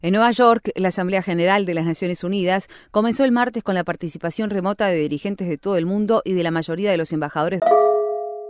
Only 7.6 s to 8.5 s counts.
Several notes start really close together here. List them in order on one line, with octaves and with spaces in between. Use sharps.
E5 F5 G#4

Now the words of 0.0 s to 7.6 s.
En Nueva York, la Asamblea General de las Naciones Unidas comenzó el martes con la participación remota de dirigentes de todo el mundo y de la mayoría de los embajadores